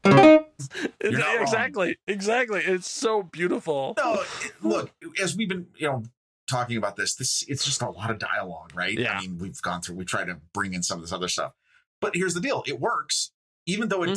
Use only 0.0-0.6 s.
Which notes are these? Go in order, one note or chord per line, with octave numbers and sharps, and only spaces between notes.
G3
C#3
G4
D#4